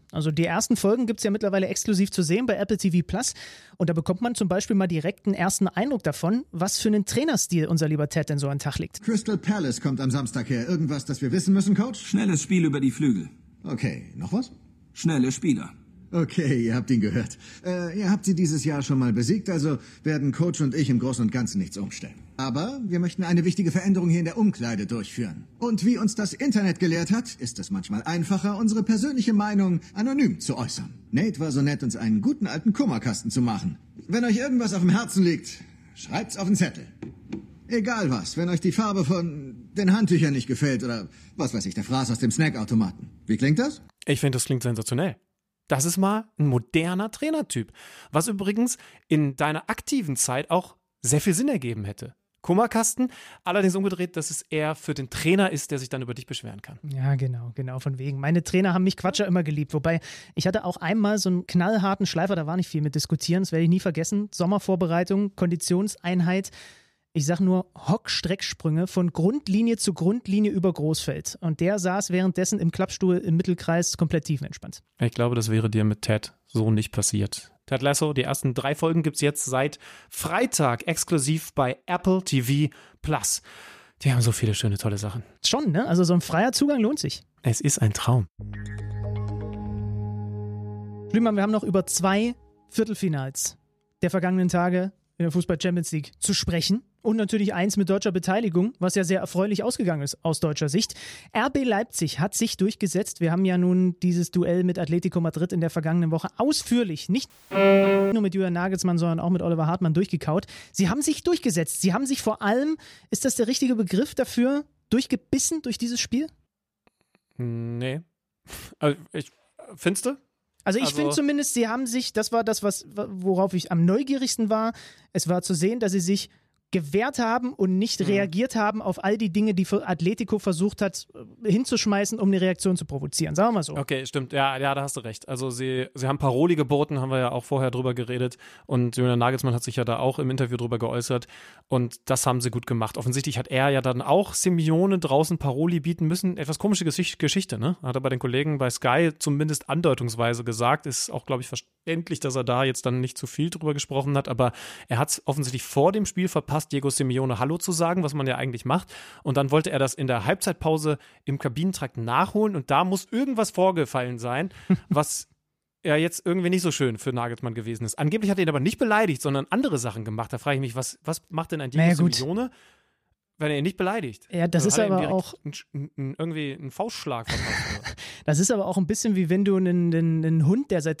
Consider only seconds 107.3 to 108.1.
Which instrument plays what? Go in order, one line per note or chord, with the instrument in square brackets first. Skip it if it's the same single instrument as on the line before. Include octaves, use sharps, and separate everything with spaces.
[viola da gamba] G3